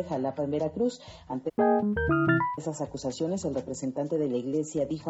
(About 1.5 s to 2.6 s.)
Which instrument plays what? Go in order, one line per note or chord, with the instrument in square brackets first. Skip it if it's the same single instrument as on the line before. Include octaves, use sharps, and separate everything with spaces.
[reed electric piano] A#3 G#4 D#5 G5 G#5
G#3
D#2 A#4 G6
D3 E4 D#6 F6
C3 E3 E4 F6 A6
B5